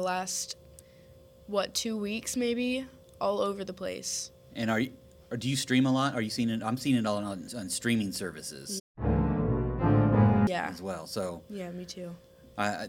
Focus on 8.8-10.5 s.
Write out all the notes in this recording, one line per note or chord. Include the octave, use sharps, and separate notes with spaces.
C#2 G#2 D3 E3 A3 A#3
A#1 B2
A#1 A2 D3 F3 G#3 C4
F#1 A2 G#3 A#3 B3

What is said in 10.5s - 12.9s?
Yeah. as well. So Yeah, me too. uh,